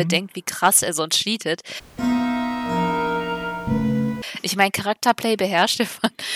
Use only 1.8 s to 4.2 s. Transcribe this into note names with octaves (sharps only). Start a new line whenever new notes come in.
B3 D#4 F4 C5 E5
A#1 E4 A#4
C#3 A3 C#4 B4